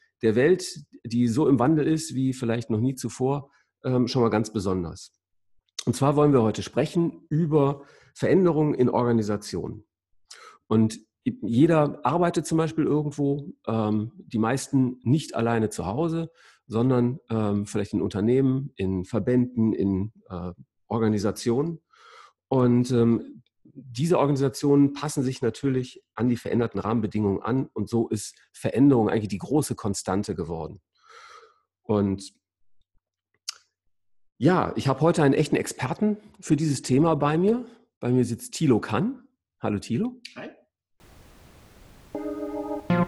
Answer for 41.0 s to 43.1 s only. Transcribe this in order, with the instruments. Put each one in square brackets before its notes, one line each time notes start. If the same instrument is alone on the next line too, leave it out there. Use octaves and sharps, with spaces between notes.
[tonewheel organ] D4 D#4 G#4
[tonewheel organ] A#2 F#3 [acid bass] F3